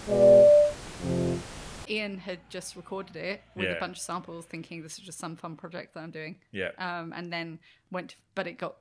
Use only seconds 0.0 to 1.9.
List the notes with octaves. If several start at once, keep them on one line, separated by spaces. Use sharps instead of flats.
B2 G#3 B3 D5
F2 C3 F3